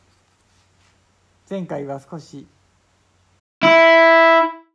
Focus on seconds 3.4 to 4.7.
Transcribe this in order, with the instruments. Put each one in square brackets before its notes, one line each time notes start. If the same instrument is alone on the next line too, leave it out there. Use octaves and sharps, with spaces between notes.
[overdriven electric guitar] E4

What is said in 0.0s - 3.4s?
前回は少し